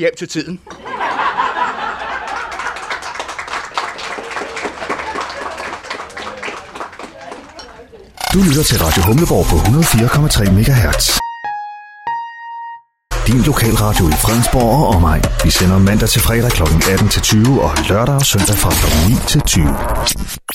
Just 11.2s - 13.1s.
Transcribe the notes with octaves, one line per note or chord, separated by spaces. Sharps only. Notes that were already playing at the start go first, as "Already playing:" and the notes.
Already playing: A#5
G#5
A#5